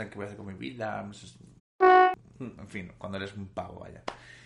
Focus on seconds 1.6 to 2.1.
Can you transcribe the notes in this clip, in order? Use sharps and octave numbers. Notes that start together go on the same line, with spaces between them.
F#4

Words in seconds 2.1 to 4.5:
Mm. en fin, cuando eres un pavo, vaya.